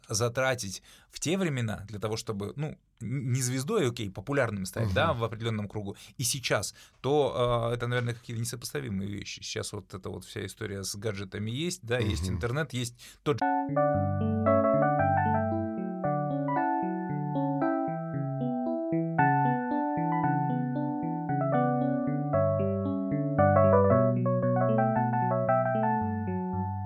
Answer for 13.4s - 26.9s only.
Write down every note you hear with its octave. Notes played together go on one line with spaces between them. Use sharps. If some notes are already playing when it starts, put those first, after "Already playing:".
C#4 F#5 A5
D3
D5 F#5
G2
A3
C#4 C#5 E5
C#5 E5
D3
D5 F#5
G2 E5 G5
F#5 A5
A3
E5 G5
E4
F#3
D3 D5 F#5
C#4
B5
E4 F#5 A5
F#3
D3
C#4
E4 E5 G5
E3
C#3
B3
E4
E3
C#3 F#5 A5
B3
D4
E3
B5
C#3 F#5 A5
B3
D4
E3
C#3 F#5
E5
B3 D5 F#5
C#4
D3
G2 C#5 E5
G3
C#4
D3
G2 D5 F#5
C#5 E5
G3
B4 D5
D5
B2 C#5 E5
F#3
C#5
B2 C#5
F#5
C#5 E5
A3
E5 G5
B2 F#5 A5
F#5 A5
F#3
C#5 E5
B2 E5 G5
E5 G5
A3
F#5 A5
G2
F#3
G2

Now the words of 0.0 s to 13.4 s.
затратить в те времена для того, чтобы, ну, не звездой, окей, популярным стать, uh-huh. да, в определенном кругу, и сейчас, то э, это, наверное, какие-то несопоставимые вещи. Сейчас вот эта вот вся история с гаджетами есть, да, uh-huh. есть интернет, есть тот